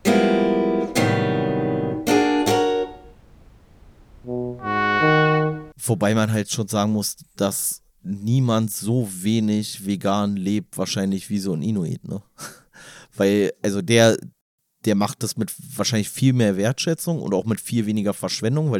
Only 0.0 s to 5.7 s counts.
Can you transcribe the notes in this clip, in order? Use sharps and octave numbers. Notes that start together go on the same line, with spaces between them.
F3 G3 G#3 A#3 B3 E4
A2 C3 D#3 F#3 G3 B3
A#3 D4 F#4 G#4
E4 F#4 G4 A#4 C#5
B2
G#2 F#4
D#3